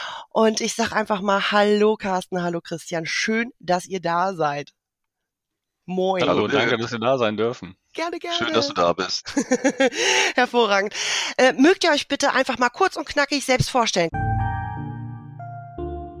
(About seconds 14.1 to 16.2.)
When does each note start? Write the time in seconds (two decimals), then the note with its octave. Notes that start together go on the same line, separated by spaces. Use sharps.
14.12 G#1 F2 A2 D3 A3 G5
14.39 G#5 A#5 D6 G6
14.77 A#2 D3
15.39 F5
15.78 D2 D3 F4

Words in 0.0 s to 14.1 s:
Und ich sage einfach mal Hallo Carsten, hallo Christian. Schön, dass ihr da seid. Moin. Hallo, danke, dass wir da sein dürfen. Gerne, gerne. Schön, dass du da bist. Hervorragend. Äh, mögt ihr euch bitte einfach mal kurz und knackig selbst vorstellen?